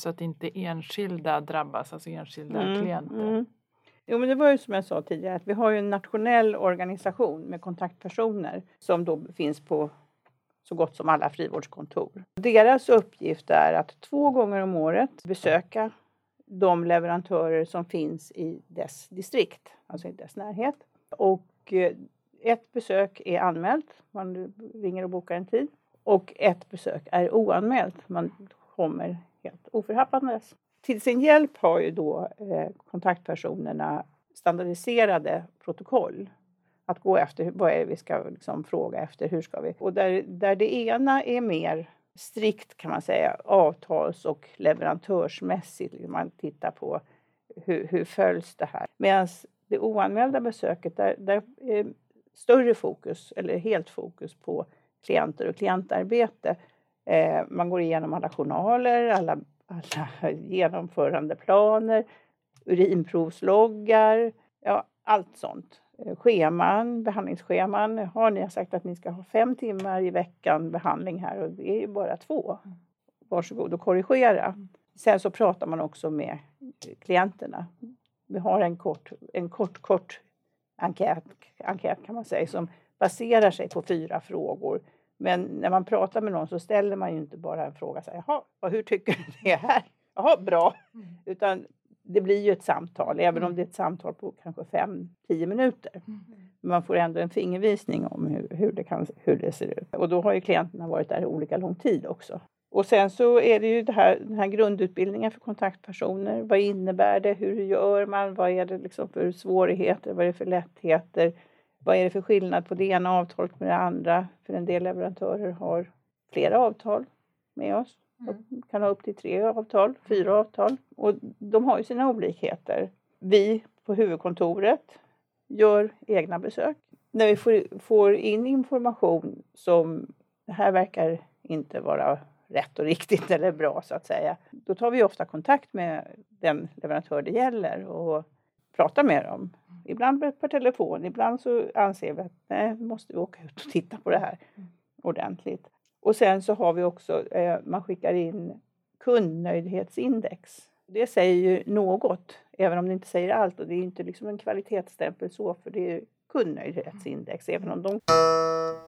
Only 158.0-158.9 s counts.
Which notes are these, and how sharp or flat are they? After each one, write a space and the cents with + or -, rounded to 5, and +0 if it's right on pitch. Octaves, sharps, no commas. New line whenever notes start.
E3 -25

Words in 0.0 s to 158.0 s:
så att inte enskilda drabbas, alltså enskilda Mm, klienter? mm. Jo men det var ju som jag sa tidigare att vi har ju en nationell organisation med kontaktpersoner som då finns på så gott som alla frivårdskontor. Deras uppgift är att två gånger om året besöka de leverantörer som finns i dess distrikt, alltså i dess närhet. Och eh, ett besök är anmält, man ringer och bokar en tid. Och ett besök är oanmält, man kommer helt oförhappandes. Till sin hjälp har ju då eh, kontaktpersonerna standardiserade protokoll att gå efter. Vad är det vi ska liksom fråga efter? Hur ska vi? Och där, där det ena är mer strikt kan man säga avtals och leverantörsmässigt. Man tittar på hur, hur följs det här? Medan det oanmälda besöket där, där eh, större fokus eller helt fokus på klienter och klientarbete. Eh, man går igenom alla journaler, alla, alla genomförandeplaner, urinprovsloggar, ja allt sånt. Eh, Scheman, behandlingsscheman. Har ni sagt att ni ska ha fem timmar i veckan behandling här och det är ju bara två. Varsågod och korrigera. Sen så pratar man också med klienterna. Vi har en kort, en kort, kort enkät, enkät kan man säga som baserar sig på fyra frågor. Men när man pratar med någon så ställer man ju inte bara en fråga så här, jaha, hur tycker du det är här? Jaha, bra. Utan det blir ju ett samtal, även om det är ett samtal på kanske fem, tio minuter. Men man får ändå en fingervisning om hur, hur, det kan, hur det ser ut. Och då har ju klienterna varit där olika lång tid också. Och sen så är det ju det här, den här grundutbildningen för kontaktpersoner. Vad innebär det? Hur gör man? Vad är det liksom för svårigheter? Vad är det för lättheter? Vad är det för skillnad på det ena avtalet med det andra? För en del leverantörer har flera avtal med oss. De kan ha upp till tre avtal, fyra avtal. Och de har ju sina olikheter. Vi på huvudkontoret gör egna besök. När vi får, får in information som det här verkar inte vara rätt och riktigt eller bra så att säga. Då tar vi ofta kontakt med den leverantör det gäller och pratar med dem. Ibland per telefon, ibland så anser vi att nej, vi måste åka ut och titta på det här ordentligt. Och sen så har vi också, eh, man skickar in kundnöjdhetsindex. Det säger ju något, även om det inte säger allt. Och det är inte liksom en kvalitetsstämpel så, för det är kundnöjdhetsindex, även om de